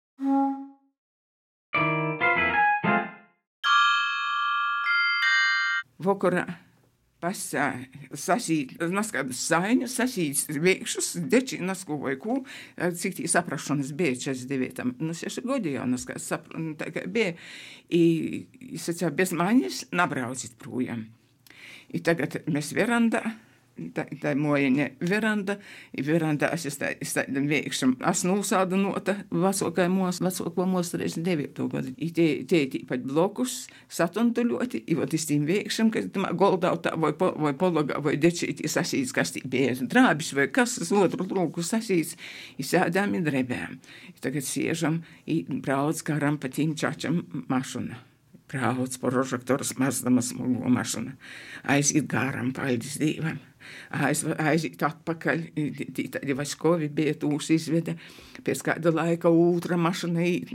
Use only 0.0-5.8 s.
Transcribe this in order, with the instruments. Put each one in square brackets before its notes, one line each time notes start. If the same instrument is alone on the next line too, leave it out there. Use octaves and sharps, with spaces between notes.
[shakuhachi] C#4
[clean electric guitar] D#3 E4 D5
F4 B4 C5 F5
F2 A#3 E4 B4
A#4 G#5
F3 G#3 A3 C4 F4 G#4
[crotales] C#6 D6 E6 F6 G#6 G7
F6 C7
G6 A#6 C7 F#7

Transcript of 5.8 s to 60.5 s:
vakarā sasīt, naskādus saiņus, sasīt veikšus, deči naskovoju kū, cik tī saprašanas bija 49. Nu, 6 godi jau naskādas sapra, nu, tā kā bija, i, sacīja, bez maņas nabraucit projām. I tagad mēs verandā, tā, tā mojiņa veranda, i veranda es tādam veikšam, es nosādu nota vecākai mos, vecāko mos 39. gadu. I tie, tie tīpaši blokus satuntuļoti, i vot es tīm veikšam, ka tamā goldautā vai, po, vai pologā vai dečītī sasīts, kas tī bija drābis vai kas uz otru lūku sasīts, i sēdām i drebējām. I tagad siežam, i brauc karam pa tīm čačam mašana brauc pa prožektoru mazdama smago mašīnu. Aiziet garām, paldies Dievam. Aiz, aiziet atpakaļ. Tādi vaskovi bija tūs izvede. Pēc kāda laika otra mašīna īt.